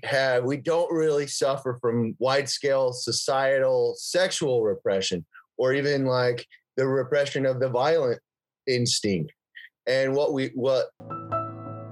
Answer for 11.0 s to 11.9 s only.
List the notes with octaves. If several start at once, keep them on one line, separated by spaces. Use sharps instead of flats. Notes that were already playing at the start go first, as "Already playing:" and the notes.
Already playing: A1 A2 E3 B3
E3 E6
A1 E5 E6
B3
A2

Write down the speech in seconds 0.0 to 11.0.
have we don't really suffer from wide scale societal sexual repression or even like the repression of the violent instinct. And what we what